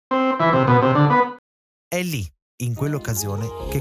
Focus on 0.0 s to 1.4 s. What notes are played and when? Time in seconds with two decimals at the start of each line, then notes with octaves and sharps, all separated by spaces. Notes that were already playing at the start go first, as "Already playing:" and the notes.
0.11 C4
0.40 E3
0.53 C3
0.67 B2
0.82 C3
0.95 D3
1.10 B3